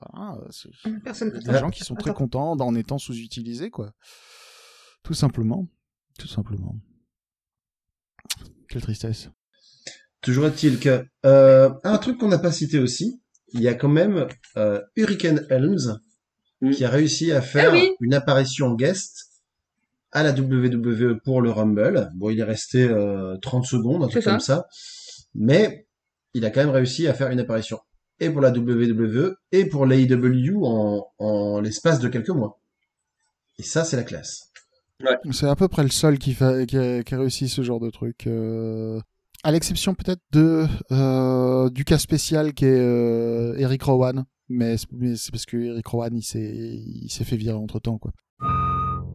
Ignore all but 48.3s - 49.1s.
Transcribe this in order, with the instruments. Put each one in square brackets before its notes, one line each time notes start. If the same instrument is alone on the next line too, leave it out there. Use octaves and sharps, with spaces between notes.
[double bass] C2 F2 [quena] D#6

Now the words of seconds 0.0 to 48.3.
ah, c'est- Personne. Il y a des gens qui sont très contents en étant sous-utilisés, quoi. Tout simplement. Tout simplement. Quelle tristesse. Toujours est-il que euh, un truc qu'on n'a pas cité aussi, il y a quand même euh, Hurricane Helms Mm. qui a réussi à faire Ah oui. une apparition guest à la WWE pour le Rumble. Bon, il est resté euh, 30 secondes, un truc ça. comme ça, mais il a quand même réussi à faire une apparition et pour la WWE et pour l'AEW en, en l'espace de quelques mois. Et ça, c'est la classe. C'est à peu près le seul qui, a, qui a réussi ce genre de truc. euh, À l'exception peut-être de euh, du cas spécial qui est euh, Eric Rowan. Mais c'est parce que Eric Rowan, il s'est il s'est fait virer entre temps, quoi.